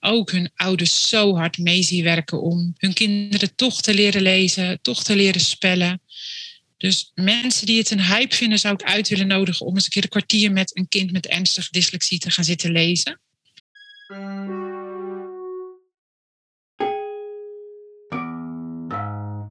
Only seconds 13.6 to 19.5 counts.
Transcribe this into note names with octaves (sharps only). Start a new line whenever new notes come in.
G#6
G3 F6 B6
F#4
G#4 G5
E2 D6 D7
G#2 F5 E6